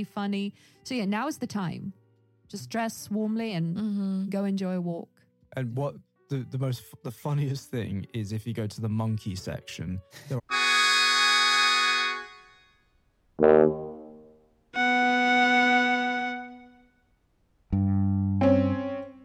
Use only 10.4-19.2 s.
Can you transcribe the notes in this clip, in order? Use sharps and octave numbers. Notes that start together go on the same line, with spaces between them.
B3 F#4 G#4 G#5 C#6 D#6
D#2
B3 F#5
G2
C4 C#4